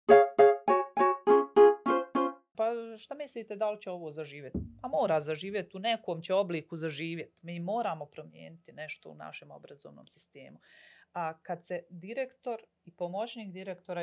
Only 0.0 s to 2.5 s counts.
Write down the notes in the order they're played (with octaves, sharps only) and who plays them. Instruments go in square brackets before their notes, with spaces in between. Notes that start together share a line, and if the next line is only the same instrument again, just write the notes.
[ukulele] G#4 C#5 F5
G#4 C#5 F5
F#4 C#5 G#5
F#4 C#5 G#5
C#4 F4 G#4
C#4 F4 G#4
C#4 F4 C5
C#4 F4 C5